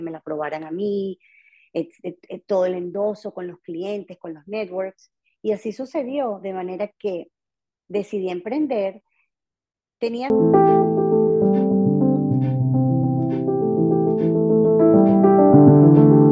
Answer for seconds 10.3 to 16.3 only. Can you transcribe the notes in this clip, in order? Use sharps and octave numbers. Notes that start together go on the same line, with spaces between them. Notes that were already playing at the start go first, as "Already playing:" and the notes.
Already playing: A3 C4
E3
G4
A3
G4
G4
A3
A3
G3
C4
G3
D3
C4
C4
C3
C4
C3
C4
E3
C4
E4
G4
G4
A3
E3
G4
A3
E3
A3
A3
A3
E4
G3
G3
G4
D4
D3
D3
E3
A3
G4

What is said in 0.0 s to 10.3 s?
me la aprobaran a mí, todo el endoso con los clientes, con los networks. Y así sucedió, de manera que decidí emprender Tenía